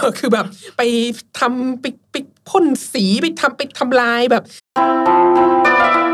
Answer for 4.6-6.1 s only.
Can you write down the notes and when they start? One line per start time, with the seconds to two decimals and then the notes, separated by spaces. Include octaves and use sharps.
4.76 C4 E4
5.06 F3
5.35 C4 E4
5.65 B3 D5
5.80 E5 F5
5.94 E4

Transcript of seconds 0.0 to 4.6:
คือแบบไปทำไปไปพ่นสีไปทำไปทำลายแบบ